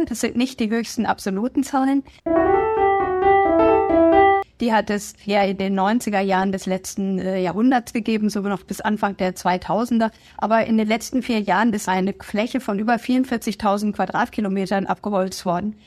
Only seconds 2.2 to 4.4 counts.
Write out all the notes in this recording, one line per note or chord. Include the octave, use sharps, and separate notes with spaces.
E4
F#4
G4
A4
G4
F#4
G4
E4
A4
G4
E4
G4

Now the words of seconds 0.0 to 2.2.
Das sind nicht die höchsten absoluten Zahlen.